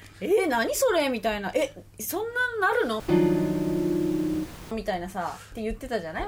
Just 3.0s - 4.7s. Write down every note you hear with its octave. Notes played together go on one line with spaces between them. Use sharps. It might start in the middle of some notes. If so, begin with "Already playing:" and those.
D#3 F3 F#3 D4 D#4 F4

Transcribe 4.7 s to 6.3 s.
みたいなさって言ってたじゃない？